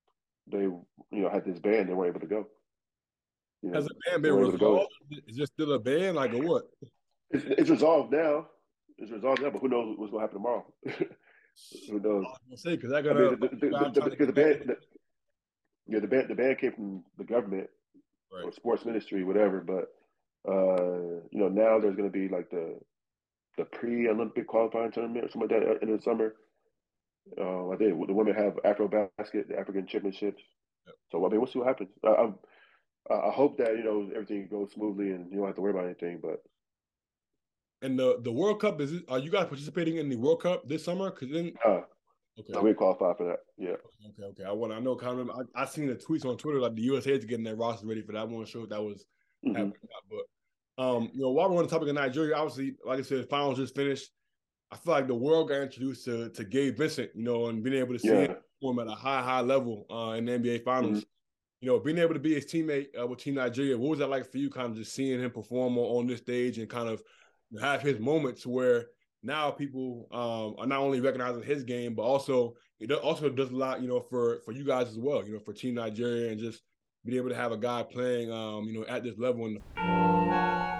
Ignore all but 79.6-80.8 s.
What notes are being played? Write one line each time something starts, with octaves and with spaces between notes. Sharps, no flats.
G2 F3 A#4 A5
C#5 F#5 G#5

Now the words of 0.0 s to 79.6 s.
they you know had this ban, they weren't able to go. You know, Has ban been resolved? Is it still a ban, like a what? It's, it's resolved now. It's resolved now, but who knows what's going to happen tomorrow? who knows? I say because I got I mean, the, the, the, the, ban. yeah, the ban. The ban came from the government right. or sports ministry, whatever. But uh, you know, now there's going to be like the the pre-Olympic qualifying tournament or something like that in the summer. Uh, I think the women have Afro basket, the African championships. Yep. So I mean, we'll see what happens. I, I, I hope that you know everything goes smoothly and you don't have to worry about anything. But and the the World Cup is are you guys participating in the World Cup this summer? Because then uh, okay, we qualify for that. Yeah. Okay, okay. I want I know kind of I, I seen the tweets on Twitter like the USA is getting their roster ready for that. I want to show if that was mm-hmm. But um, you know, while we're on the topic of Nigeria, obviously, like I said, finals just finished. I feel like the world got introduced to to Gabe Vincent, you know, and being able to see yeah. him at a high, high level uh, in the NBA Finals. Mm-hmm. You know, being able to be his teammate uh, with Team Nigeria, what was that like for you? Kind of just seeing him perform on, on this stage and kind of have his moments where now people um, are not only recognizing his game, but also it also does a lot, you know, for for you guys as well, you know, for Team Nigeria and just being able to have a guy playing, um, you know, at this level in the